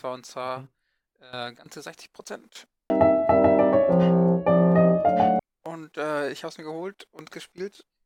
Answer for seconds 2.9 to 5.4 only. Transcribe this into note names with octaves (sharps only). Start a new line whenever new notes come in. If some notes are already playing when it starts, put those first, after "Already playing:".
Already playing: D#2 D#3 G3 C4 D#4 E5
E5
D#2 D#3 G3 C4 D#4 E5
E5
D5
C#5
C2 C3 F3
C2 C3 F3 D5
D#5
D3 F#3 A3 F5
F#5